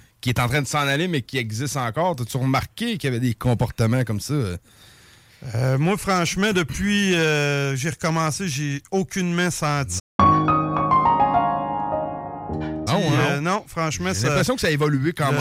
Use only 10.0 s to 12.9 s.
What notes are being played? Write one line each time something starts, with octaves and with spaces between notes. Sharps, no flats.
G#1 G#2 D#3 C#6
D#6
C#6
C6
A#5
G#5
F5
D#5
D#2 D#3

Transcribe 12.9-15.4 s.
Non, hein? euh, non, franchement, J'ai l'impression que ça a évolué quand même.